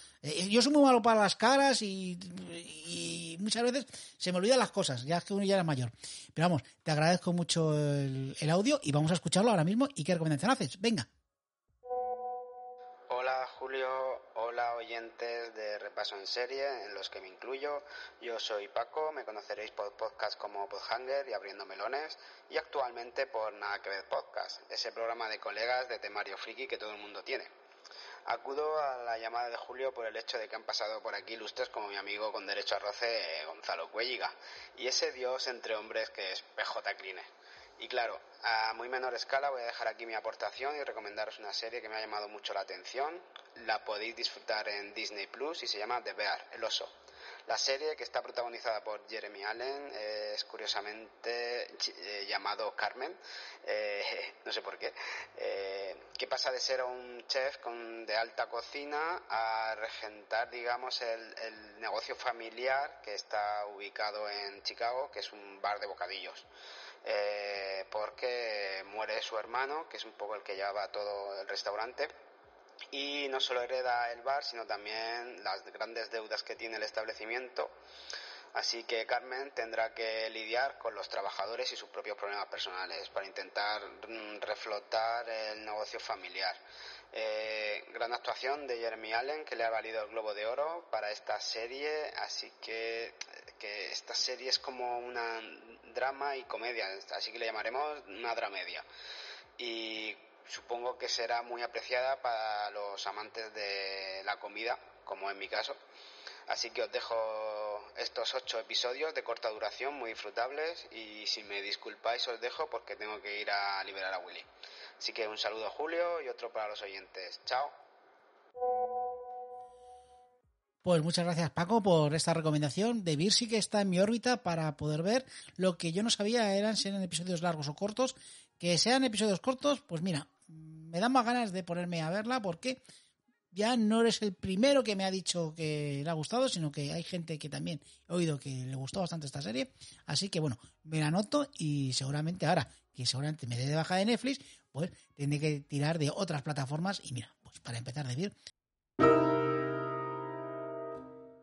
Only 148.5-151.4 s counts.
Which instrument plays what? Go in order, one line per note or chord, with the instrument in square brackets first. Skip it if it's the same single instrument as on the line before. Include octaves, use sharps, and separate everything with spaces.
[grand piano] C3 D#4 E4 A#4 E6